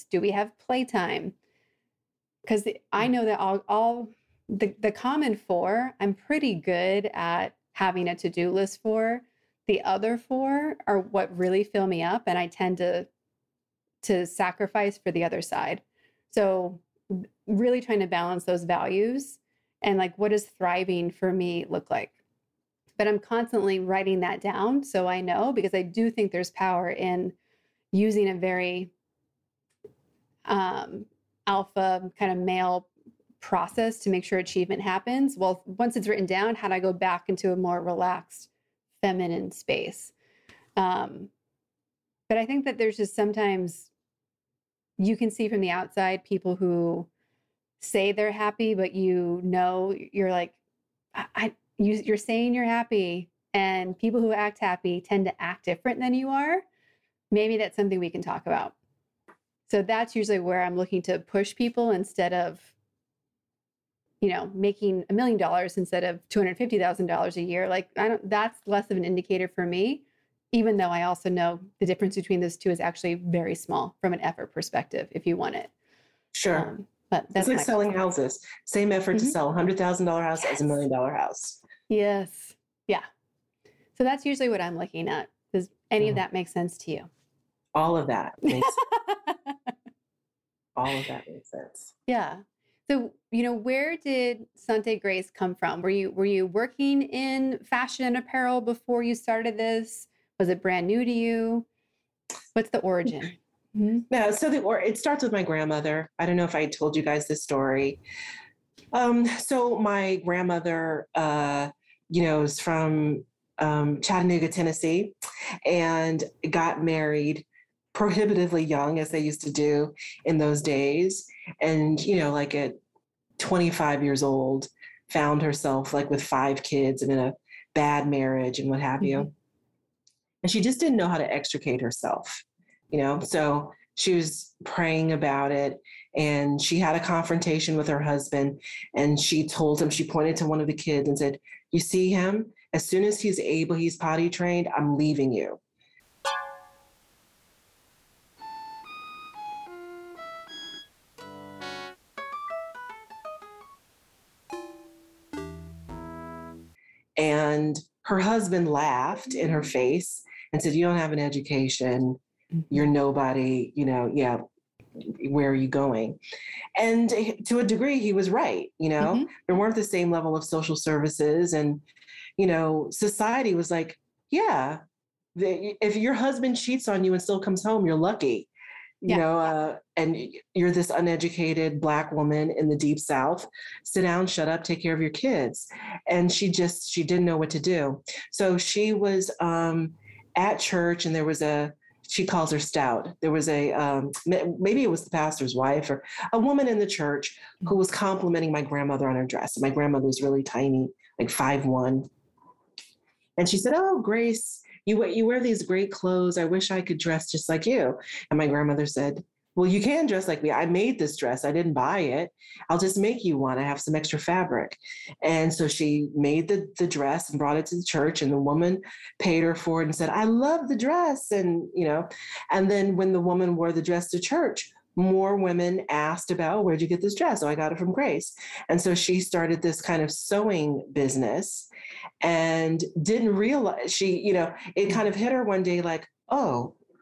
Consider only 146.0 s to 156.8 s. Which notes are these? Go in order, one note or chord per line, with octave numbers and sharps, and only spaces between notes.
C#5 F#5 G#5 A5 C6 D6
A5
D#6
G#5
F4
E5
G#6
G2 D3 B4 E5
C#4 F#4
C#5
D6
E5
B4
A4
A5
D#5
G#4
C#6
E4 F4 D5 G5 G#5
E2 E3 D4 G4
G#1 E2 E4 A#5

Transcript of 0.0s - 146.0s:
Do we have playtime? Because I know that all, all the, the common four, I'm pretty good at having a to-do list for. The other four are what really fill me up and I tend to to sacrifice for the other side. So really trying to balance those values and like what does thriving for me look like? But I'm constantly writing that down so I know because I do think there's power in using a very um, alpha kind of male process to make sure achievement happens. Well, once it's written down, how do I go back into a more relaxed, feminine space? Um, but I think that there's just sometimes you can see from the outside people who say they're happy, but you know you're like, I, I you, you're saying you're happy, and people who act happy tend to act different than you are. Maybe that's something we can talk about. So that's usually where I'm looking to push people instead of, you know, making a million dollars instead of two hundred fifty thousand dollars a year. Like I don't. That's less of an indicator for me even though I also know the difference between those two is actually very small from an effort perspective if you want it. Sure. Um, but that's it's like selling houses. Same effort mm-hmm. to sell a hundred thousand dollar house yes. as a million dollar house. Yes. Yeah. So that's usually what I'm looking at. Does any mm. of that make sense to you? All of that makes all of that makes sense. Yeah. So, you know, where did Sante Grace come from? Were you were you working in fashion and apparel before you started this? Was it brand new to you? What's the origin? Mm-hmm. No, so the or it starts with my grandmother. I don't know if I told you guys this story. Um, so my grandmother, uh, you know, is from um, Chattanooga, Tennessee, and got married prohibitively young, as they used to do in those days. And you know, like at 25 years old, found herself like with five kids and in a bad marriage and what have mm-hmm. you and she just didn't know how to extricate herself you know so she was praying about it and she had a confrontation with her husband and she told him she pointed to one of the kids and said you see him as soon as he's able he's potty trained i'm leaving you